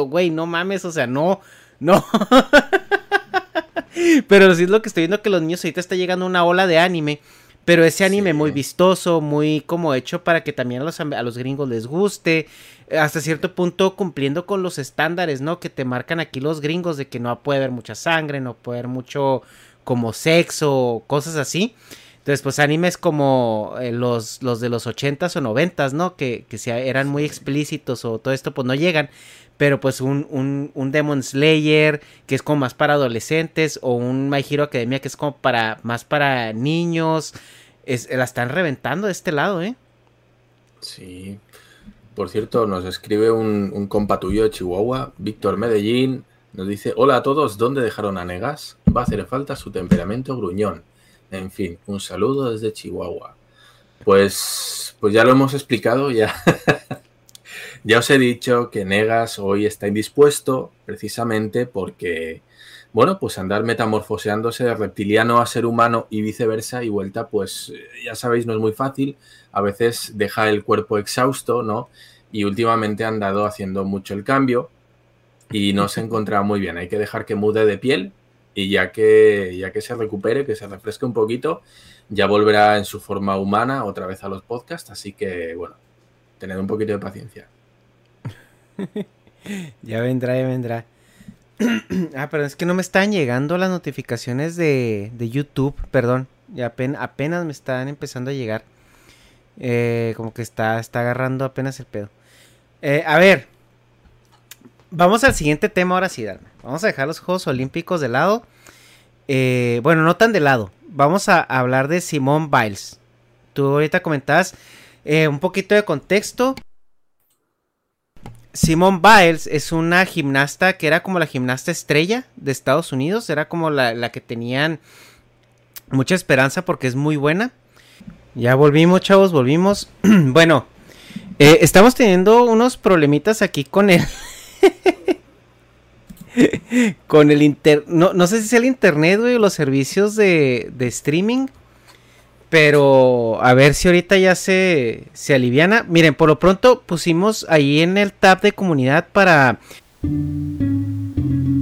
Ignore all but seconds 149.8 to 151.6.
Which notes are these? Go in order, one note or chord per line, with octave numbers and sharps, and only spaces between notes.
F2 D3 D4
G#2 C#4
F2 C3 D4
C#4
C#4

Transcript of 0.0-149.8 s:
güey, no mames, o sea, no, no. pero sí es lo que estoy viendo que los niños ahorita está llegando una ola de anime pero ese anime muy vistoso, muy como hecho para que también a los, a los gringos les guste, hasta cierto punto cumpliendo con los estándares, ¿no? Que te marcan aquí los gringos de que no puede haber mucha sangre, no puede haber mucho como sexo, cosas así. Entonces, pues animes como eh, los, los de los 80s o 90s, ¿no? Que, que eran muy explícitos o todo esto, pues no llegan. Pero pues un, un, un, Demon Slayer, que es como más para adolescentes, o un My Hero Academia, que es como para más para niños. Es, la están reventando de este lado, ¿eh? Sí. Por cierto, nos escribe un, un compa tuyo de Chihuahua, Víctor Medellín. Nos dice: Hola a todos, ¿dónde dejaron a Negas? Va a hacer falta su temperamento gruñón. En fin, un saludo desde Chihuahua. Pues, pues ya lo hemos explicado, ya, ya os he dicho que Negas hoy está indispuesto precisamente porque, bueno, pues andar metamorfoseándose de reptiliano a ser humano y viceversa y vuelta, pues ya sabéis, no es muy fácil. A veces deja el cuerpo exhausto, ¿no? Y últimamente ha andado haciendo mucho el cambio y no se encontraba muy bien. Hay que dejar que mude de piel y ya que, ya que se recupere, que se refresque un poquito, ya volverá en su forma humana otra vez a los podcasts, así que bueno, tened un poquito de paciencia. ya vendrá, ya vendrá. ah, pero es que no me están llegando las notificaciones de, de YouTube, perdón, ya apenas, apenas, me están empezando a llegar. Eh, como que está, está agarrando apenas el pedo. Eh, a ver, vamos al siguiente tema ahora sí, Darme. Vamos a dejar los Juegos Olímpicos de lado. Eh, bueno, no tan de lado. Vamos a hablar de Simone Biles. Tú ahorita comentabas un poquito de contexto. Simone Biles es una gimnasta que era como la gimnasta estrella de Estados Unidos. Era como la, que tenían mucha esperanza porque es muy buena. Ya volvimos, chavos, volvimos. bueno, eh, estamos teniendo unos problemitas aquí con el... con el inter... No, no, sé si es el internet, güey, o los servicios de, de, streaming. Pero a ver si ahorita ya se, se aliviana. Miren, por lo pronto pusimos ahí en el tab de comunidad para